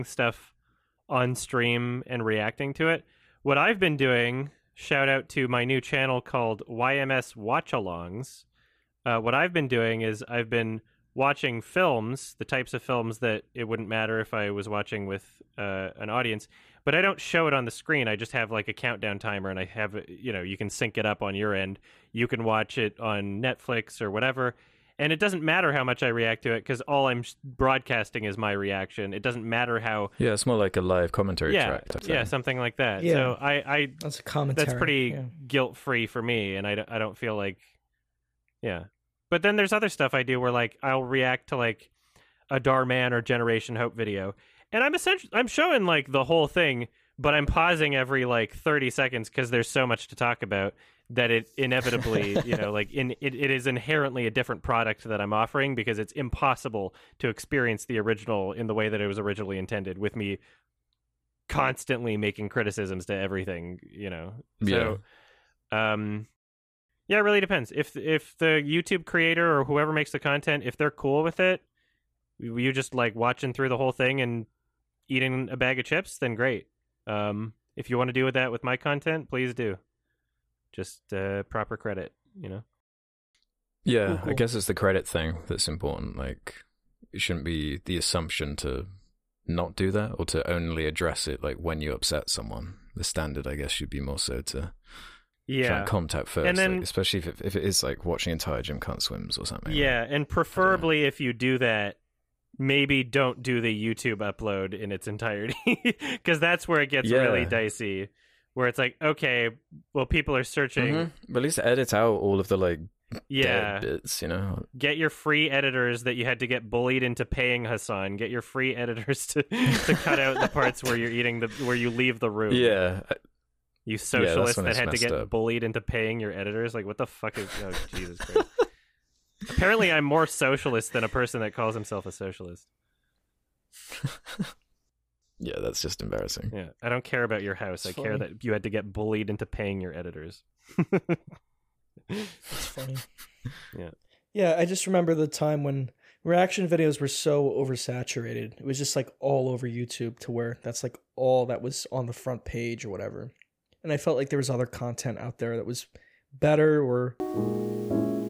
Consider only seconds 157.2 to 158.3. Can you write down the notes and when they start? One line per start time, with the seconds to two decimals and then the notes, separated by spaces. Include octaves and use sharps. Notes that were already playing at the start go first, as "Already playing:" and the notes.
Already playing: D#4 F#4
157.34 A#2 G#3
157.90 A#2 G#3 C#4 E4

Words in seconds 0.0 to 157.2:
stuff on stream and reacting to it what i've been doing shout out to my new channel called yms watch alongs uh, what I've been doing is I've been watching films, the types of films that it wouldn't matter if I was watching with uh, an audience, but I don't show it on the screen. I just have like a countdown timer, and I have you know you can sync it up on your end. You can watch it on Netflix or whatever, and it doesn't matter how much I react to it because all I'm broadcasting is my reaction. It doesn't matter how. yeah, it's more like a live commentary Yeah, track. Type yeah, thing. something like that. Yeah. So I, I That's a commentary. that's pretty yeah. guilt free for me and I, don't- I don't feel like yeah but then there's other stuff i do where like i'll react to like a Dhar Mann or generation hope video and i'm essentially i'm showing like the whole thing but i'm pausing every like 30 seconds because there's so much to talk about that it inevitably you know like in it, it is inherently a different product that i'm offering because it's impossible to experience the original in the way that it was originally intended with me constantly making criticisms to everything you know? So um yeah it really depends. If if the youtube creator or whoever makes the content if they're cool with it you you just like watching through the whole thing and eating a bag of chips then great. Um if you want to do with that with my content please do just uh proper credit you know Yeah, Cool, I guess it's the credit thing that's important. Like, it shouldn't be the assumption to not do that or to only address it like when you upset someone. The standard, I guess, should be more so to try yeah and contact first, And then- like, especially if it, if it is like watching entire Jim Can't Swims or something. Yeah, and preferably if you do that, maybe don't do the YouTube upload in its entirety because that's where it gets Yeah. really dicey. Where it's like, okay, well, people are searching. Mhm. But at least edit out all of the like Yeah, dead bits, you know. get your free editors that you had to get bullied into paying Hasan. Get your free editors to to cut out the parts where you're eating the where you leave the room. Yeah, you socialists when that had to get up. bullied into paying your editors. Like, what the fuck is? Oh, Jesus Christ! Apparently, I'm more socialist than a person that calls himself a socialist. yeah, that's just embarrassing. Yeah, I don't care about your house. It's I care that you had to get bullied into paying your editors. that's funny. Yeah. Yeah, I just remember the time when reaction videos were so oversaturated. It was just like all over YouTube to where that's like all that was on the front page or whatever. And I felt like there was other content out there that was better or